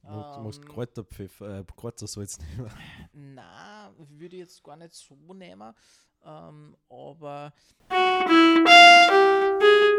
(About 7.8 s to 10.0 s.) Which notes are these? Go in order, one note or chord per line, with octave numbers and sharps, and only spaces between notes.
F#4
E4
F5
G4
G#4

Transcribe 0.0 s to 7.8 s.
Du du magst Ähm, Kräuterpfeffer, äh, Kräutersalz nehmen. Na, würde ich jetzt gar nicht so nehmen. Ähm, aber